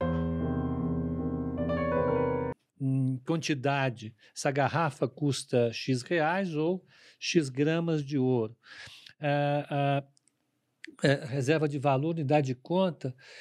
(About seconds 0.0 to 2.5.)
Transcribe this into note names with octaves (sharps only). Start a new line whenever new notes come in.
E2 C5
C3 D#3
E2
C3 D#3
E2 D5
D5
C#5
B4
C3 D#3 C5
A#4
B4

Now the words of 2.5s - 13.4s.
em quantidade. Essa garrafa custa X reais ou X gramas de ouro. Ah, ah, é, reserva de valor, unidade de conta